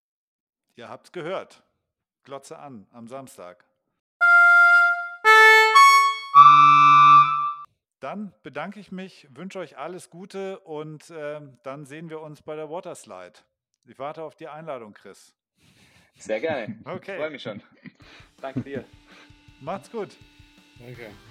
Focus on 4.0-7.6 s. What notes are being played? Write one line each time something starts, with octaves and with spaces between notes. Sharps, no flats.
F5
A4
C#6
D6 E6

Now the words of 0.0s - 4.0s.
Ihr habt's gehört. Glotze an am Samstag.